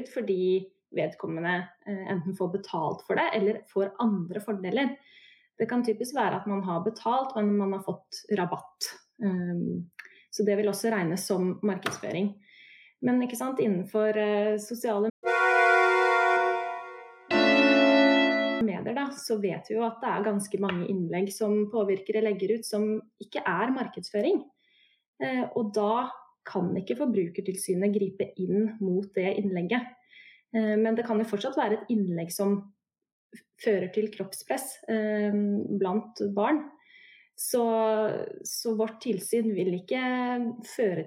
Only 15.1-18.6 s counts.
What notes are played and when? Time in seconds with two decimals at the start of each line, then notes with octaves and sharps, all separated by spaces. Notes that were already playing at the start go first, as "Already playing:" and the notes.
15.25 F#4 A#4 B4 F5
17.31 A3 C#4 D4 F4 E5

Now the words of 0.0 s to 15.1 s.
ut fordi vedkommende eh, enten får betalt for det eller får andre fordeler. Det kan typisk være at man har betalt, men man har fått rabatt. Um, så det vil også regnes som markedsføring. Men innenfor uh, sosiale